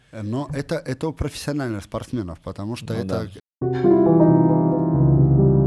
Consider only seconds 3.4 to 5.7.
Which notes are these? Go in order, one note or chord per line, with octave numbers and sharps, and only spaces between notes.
C3 F#4
G3 F4
E4
E3
D#4
C3
E3
E3
C#2
C3
G3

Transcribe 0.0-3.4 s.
Но это, это у профессиональных спортсменов, потому что Ну это, да.